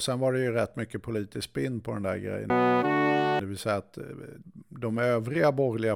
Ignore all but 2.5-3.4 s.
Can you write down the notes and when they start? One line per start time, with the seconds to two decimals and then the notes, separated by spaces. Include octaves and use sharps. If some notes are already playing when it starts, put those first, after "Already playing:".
Already playing: B2 F#3 B3
2.82 D3 A3 D4 F#4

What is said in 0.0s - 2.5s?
sen var det ju rätt mycket politisk spinn på den där grejen.